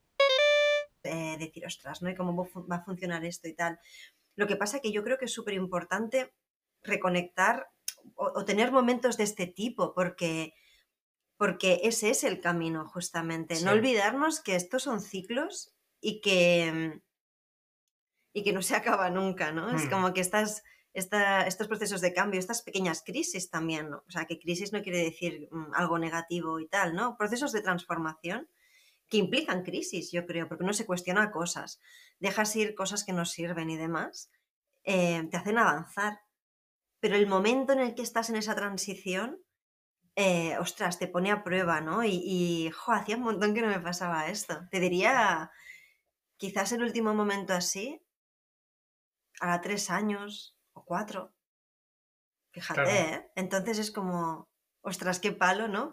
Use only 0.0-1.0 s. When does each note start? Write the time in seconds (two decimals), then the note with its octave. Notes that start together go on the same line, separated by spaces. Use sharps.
0.20 C#5
0.29 C5
0.38 D5